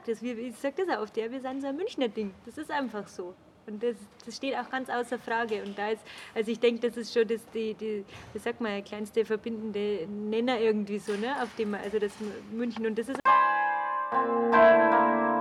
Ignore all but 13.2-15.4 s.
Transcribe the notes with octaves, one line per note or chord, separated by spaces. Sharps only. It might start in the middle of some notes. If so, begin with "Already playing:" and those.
C5 D5 G#5 B5
A#2 C4
D3 A3 E4 C5
A#3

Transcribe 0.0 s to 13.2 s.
Dass wir, ich sage das auch oft, ja, wir sind so ein Münchner Ding. Das ist einfach so. Und das, das steht auch ganz außer Frage. Und da ist, also ich denke, das ist schon das, die, die, sagt man, der kleinste verbindende Nenner irgendwie so, ne, auf dem also das München. Und das ist